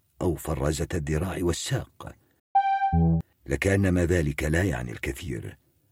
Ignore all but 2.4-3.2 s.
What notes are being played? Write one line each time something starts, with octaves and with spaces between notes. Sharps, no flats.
G5
E2